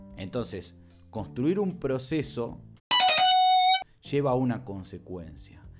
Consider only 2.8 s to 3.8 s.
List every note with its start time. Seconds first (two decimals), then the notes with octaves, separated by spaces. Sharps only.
2.91 B5
3.00 F#5
3.09 D#5
3.18 F#5